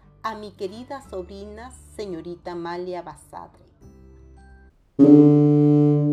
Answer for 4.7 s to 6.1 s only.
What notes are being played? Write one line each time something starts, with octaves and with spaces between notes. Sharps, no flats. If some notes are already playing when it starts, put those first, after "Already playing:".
C#3
D3